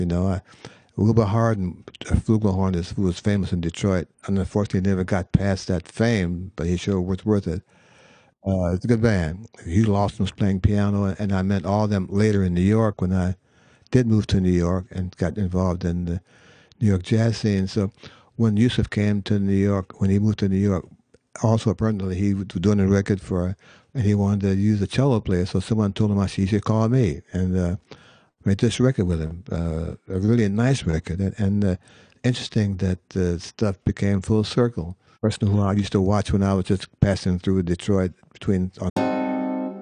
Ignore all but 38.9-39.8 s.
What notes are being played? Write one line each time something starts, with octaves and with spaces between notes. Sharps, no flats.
G3 C4 D#4 F#4 A4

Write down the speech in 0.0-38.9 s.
You know, I, Wilbur Harden, a flugelhornist who was famous in Detroit, and unfortunately never got past that fame, but he sure was worth it. Uh, it's a good band. Hugh Lawson was playing piano, and I met all them later in New York when I did move to New York and got involved in the New York jazz scene. So when Yusef came to New York, when he moved to New York, also apparently he was doing a record for, and he wanted to use a cello player. So someone told him I should, should call me and uh, made this record with him. Uh, a really nice record, and, and uh, interesting that the stuff became full circle. Person who I used to watch when I was just passing through Detroit between on